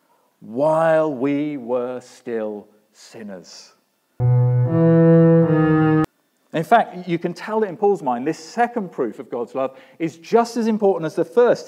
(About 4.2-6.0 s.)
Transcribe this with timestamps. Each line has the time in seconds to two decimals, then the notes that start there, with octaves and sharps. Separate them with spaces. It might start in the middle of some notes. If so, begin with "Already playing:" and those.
Already playing: B2
4.69 E3
5.45 D#3